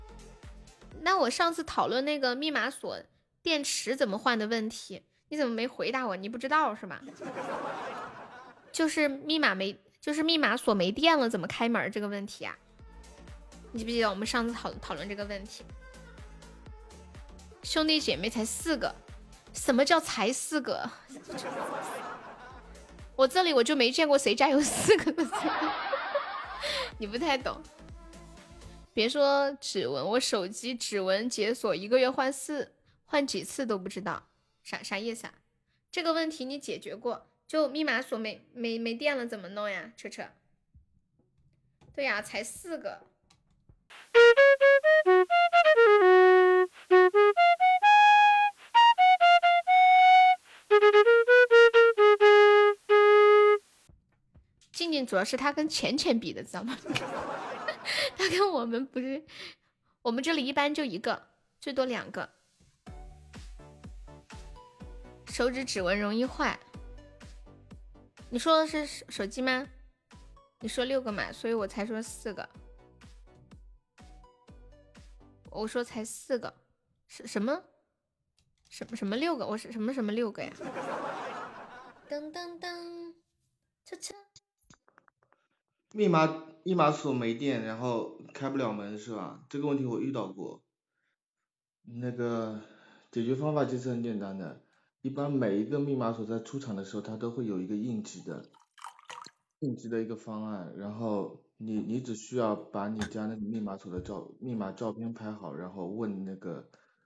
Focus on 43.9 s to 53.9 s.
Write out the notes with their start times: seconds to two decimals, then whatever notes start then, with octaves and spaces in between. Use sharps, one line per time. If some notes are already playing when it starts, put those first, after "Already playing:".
44.15 A#4
44.37 C#5
44.61 C#5
44.84 D#5
45.06 F#4
45.30 F5
45.53 F5
45.64 D#5
45.76 A#4
45.87 G#4
45.98 G#4
46.01 F#4
46.91 F#4
47.14 G#4
47.37 F5
47.60 F#5
47.82 G#5
48.75 A#5
48.98 F#5
49.21 F5
49.43 F5
49.67 F#5
50.71 G#4
50.81 G#4
50.93 G#4
51.05 A#4
51.27 B4
51.51 A#4
51.74 A#4
51.97 G#4
52.20 G#4
52.89 G#4